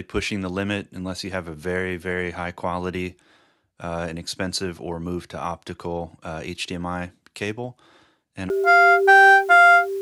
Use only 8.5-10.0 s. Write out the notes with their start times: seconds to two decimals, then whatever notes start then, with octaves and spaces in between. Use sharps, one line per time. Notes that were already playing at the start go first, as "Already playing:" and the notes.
Already playing: G4
8.66 F5
9.08 G5
9.50 F5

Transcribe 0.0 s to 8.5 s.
pushing the limit unless you have a very, very high quality uh, and expensive or move to optical uh, HDMI cable. And